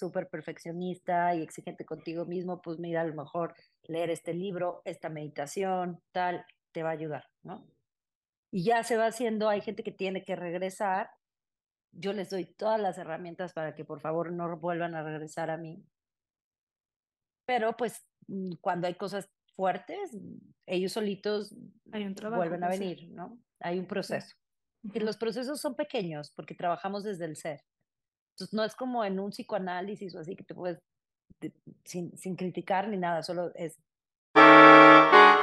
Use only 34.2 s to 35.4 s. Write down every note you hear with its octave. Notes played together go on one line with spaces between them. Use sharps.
D#3 C#4 G4 A4 E5
G#3 D4 F#4 G#4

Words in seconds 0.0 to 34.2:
súper perfeccionista y exigente contigo mismo, pues mira, a lo mejor leer este libro, esta meditación, tal, te va a ayudar, ¿no? y ya se va haciendo, hay gente que tiene que regresar, yo les doy todas las herramientas para que por favor no vuelvan a regresar a mí. Pero pues cuando hay cosas fuertes, ellos solitos vuelven a venir, ¿no? Hay un proceso. Y los procesos son pequeños porque trabajamos desde el ser. Entonces no es como en un psicoanálisis o así que te puedes, sin, sin criticar ni nada, solo es